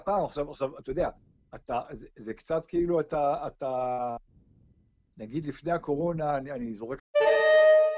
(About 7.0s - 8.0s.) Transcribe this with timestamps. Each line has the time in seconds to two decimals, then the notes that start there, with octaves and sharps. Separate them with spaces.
7.15 D5
7.21 A4
7.26 D#5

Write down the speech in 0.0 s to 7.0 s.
פעם? עכשיו, עכשיו, אתה יודע, אתה, זה, זה קצת כאילו אתה, אתה, נגיד לפני הקורונה, אני, אני זורק